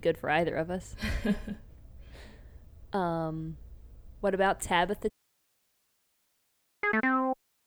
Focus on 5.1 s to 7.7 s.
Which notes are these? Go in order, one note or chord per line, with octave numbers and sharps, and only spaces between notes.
G#4
A3
C4